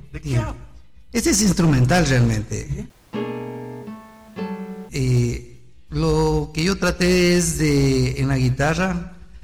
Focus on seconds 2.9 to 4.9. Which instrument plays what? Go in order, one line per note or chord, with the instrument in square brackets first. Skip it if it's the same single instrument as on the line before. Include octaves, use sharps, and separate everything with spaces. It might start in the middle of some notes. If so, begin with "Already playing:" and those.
[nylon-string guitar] B2 A3 A#3 D4 G#4
A3
F#3 G3 A4 A5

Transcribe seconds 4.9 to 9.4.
Eh, lo que yo traté es de, en la guitarra,